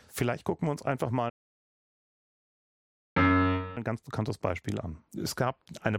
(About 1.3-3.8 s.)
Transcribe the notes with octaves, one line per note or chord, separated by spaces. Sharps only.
F#2